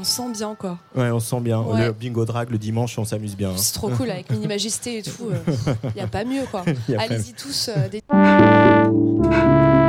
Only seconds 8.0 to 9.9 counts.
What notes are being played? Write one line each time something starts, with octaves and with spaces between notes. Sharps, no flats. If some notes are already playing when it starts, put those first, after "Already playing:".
G3 D4
A2
A2
D4
C#2 E4
C#3
C#4